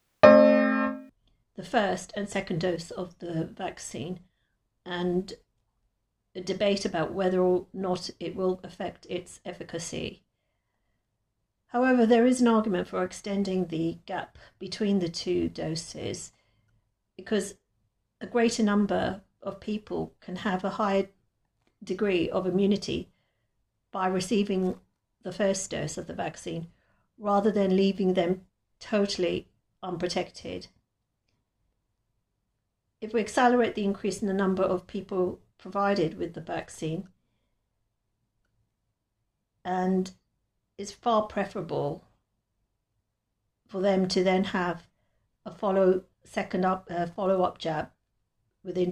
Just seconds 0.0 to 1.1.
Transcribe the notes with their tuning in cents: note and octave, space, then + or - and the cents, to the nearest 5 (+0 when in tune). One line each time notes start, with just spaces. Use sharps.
A3 +0 C4 +30 D#5 -45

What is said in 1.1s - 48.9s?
the first and second dose of the vaccine and a debate about whether or not it will affect its efficacy. However, there is an argument for extending the gap between the two doses because a greater number of people can have a higher degree of immunity by receiving the first dose of the vaccine rather than leaving them totally unprotected. If we accelerate the increase in the number of people provided with the vaccine, and it's far preferable for them to then have a follow second up uh, follow up jab within